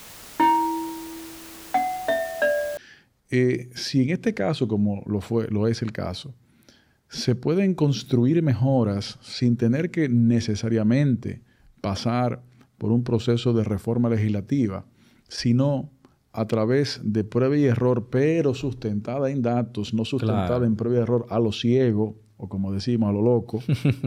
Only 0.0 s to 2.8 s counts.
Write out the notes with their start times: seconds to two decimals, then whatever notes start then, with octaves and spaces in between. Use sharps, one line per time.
0.40 E4
1.74 F#5
2.08 E5
2.42 D5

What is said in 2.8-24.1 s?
Eh, si en este caso, como lo, fue, lo es el caso, se pueden construir mejoras sin tener que necesariamente pasar por un proceso de reforma legislativa, sino a través de prueba y error, pero sustentada en datos, no sustentada en prueba y error a lo ciego, o como decimos, a lo loco.